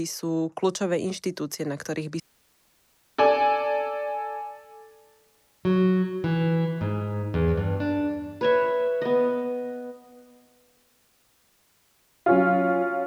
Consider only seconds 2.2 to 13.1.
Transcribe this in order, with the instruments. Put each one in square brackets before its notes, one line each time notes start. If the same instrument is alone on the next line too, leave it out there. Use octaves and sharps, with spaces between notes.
[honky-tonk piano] A4 D5 G#5
[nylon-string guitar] F#3
E3
G#2
E2
G2
D4
[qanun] B4 C#5 E5
B3 D#5
[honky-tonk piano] F#3 C#4 F4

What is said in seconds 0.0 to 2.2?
sú kľúčové inštitúcie, na ktorých by